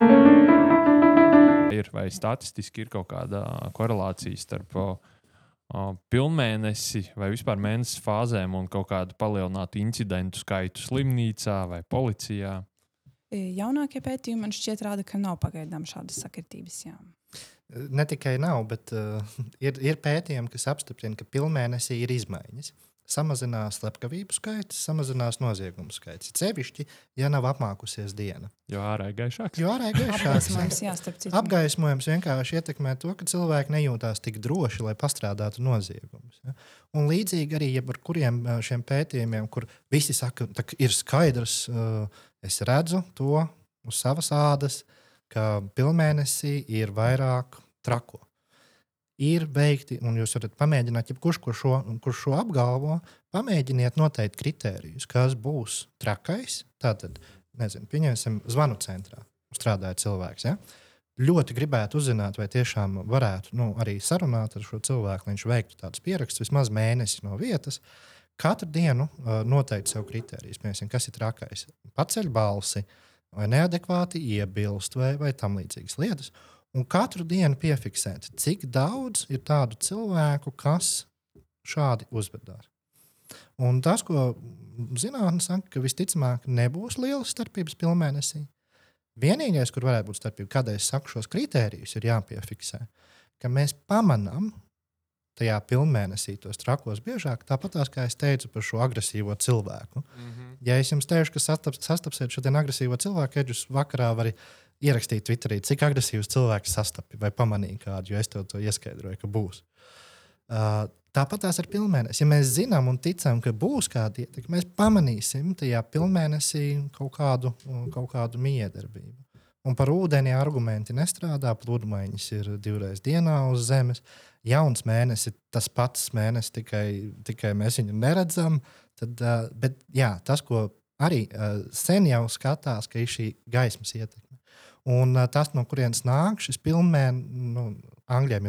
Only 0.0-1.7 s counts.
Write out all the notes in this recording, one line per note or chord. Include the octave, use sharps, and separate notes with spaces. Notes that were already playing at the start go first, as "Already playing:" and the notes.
Already playing: A3 A#3
C#4
D4
E4
E4
D4
E4
E4
D4
D4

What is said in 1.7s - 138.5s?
ir, vai statistiski ir kaut kāda korelācija starp o, pilnmēnesi vai vispār mēnesis fāzēm un kaut kādu palielinātu incidentu skaitu slimnīcā vai policijā? E, Jaunākie pētījumi man šķiet rāda, ka nav pagaidām šādas sakritības. Jā. Ne tikai nav, bet uh, ir, ir pētījumi, kas apstiprina, ka pilnmēnesī ir izmaiņas. Samazinās slepkavību skaits, samazinās noziegumu skaits. Cevišķi, ja nav apmākusies diena. Jo ārā ir gaišāks. Jo ārā ir gaišāks. Apgaismojums, jā. Apgaismojums vienkārši ietekmē to, ka cilvēki nejūtās tik droši, lai pastrādātu noziegumus. Ja? Un līdzīgi arī ar kuriem šiem pētījumiem, kur visi saka, ka ir skaidrs, es redzu to uz savas ādas, ka pilnmēnesī ir vairāk trako. Ir veikti, un jūs varat pamēģināt, jebkurš, kurš šo, kurš šo apgalvo, pamēģiniet noteikt kritērijus, kas būs trakais. Tātad, nezinu, pieņemsim, zvanu centrā strādāja cilvēks. Ja? ļoti gribētu uzzināt, vai tiešām varētu nu, arī sarunāt ar šo cilvēku, lai viņš veiktu tādus pierakstus vismaz mēnesi no vietas. Katru dienu uh, noteikt sev kritērijus, piemēram, kas ir trakais. Paceļ balsi, vai neadekvāti iebilst, vai, vai tam līdzīgas lietas. Un katru dienu piefiksēt, cik daudz ir tādu cilvēku, kas šādi uzvedās. Un tas, ko zinātnē saka, ka visticamāk nebūs lielas starpības pilnmēnesī. Vienīgais, kur varētu būt starpība, kādēļ es saku šos kritērijus, ir jāpiefiksē, ka mēs pamanām tajā pilnmēnesī tos trakos biežāk, tāpat kā es teicu par šo agresīvo cilvēku. Mm -hmm. Ja es jums teikšu, ka sastaps, sastapsiet šo agresīvo cilvēku, tad jūs vakarā varat ierakstīt Twitterī, cik agresīvs cilvēks sastapi vai pamanīja kādu, jo es tev to ieskaidroju, ka būs. Uh, Tāpat tās ir pilnmēnesis. Ja mēs zinām un ticam, ka būs kāda ietekme, mēs pamanīsim tajā pilnmēnesī kaut kādu, kaut kādu miedarbību. Un par ūdeni argumenti nestrādā. Pludmaiņas ir divreiz dienā uz Zemes. Jauns mēnesis ir tas pats mēnesis, tikai, tikai mēs viņu neredzam. Tad, uh, bet jā, tas, ko arī uh, sen jau skatās, ka ir šī gaismas ietekme. Un tas, no kurienes nāk šis pilnmēnesis, nu, angļiem